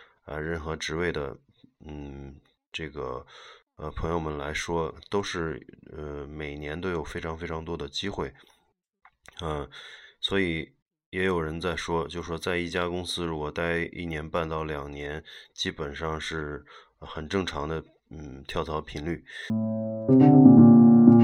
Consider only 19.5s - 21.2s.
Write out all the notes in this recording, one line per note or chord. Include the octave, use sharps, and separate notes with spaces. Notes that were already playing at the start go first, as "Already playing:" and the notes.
Already playing: A2
C3
D3
C3
A#2
A#2
A#2